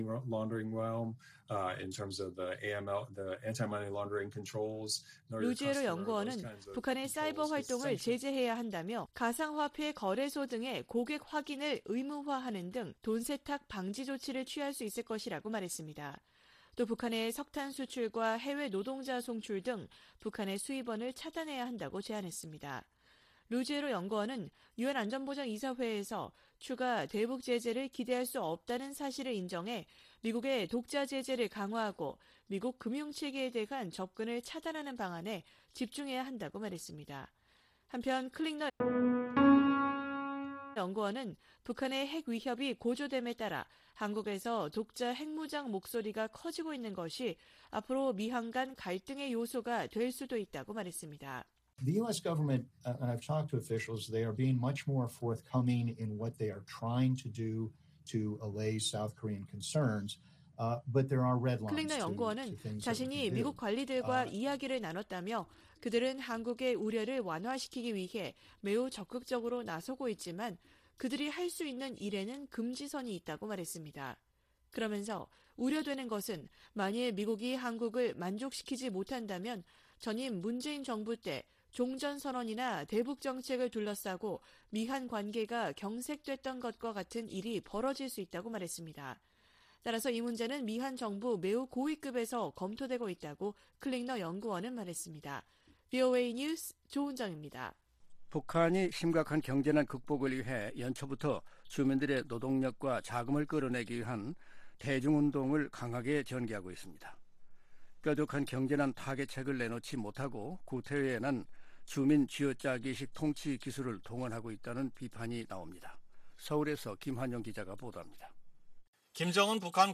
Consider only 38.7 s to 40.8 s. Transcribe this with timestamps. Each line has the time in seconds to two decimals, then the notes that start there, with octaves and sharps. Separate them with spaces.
38.80 B3
39.37 C#4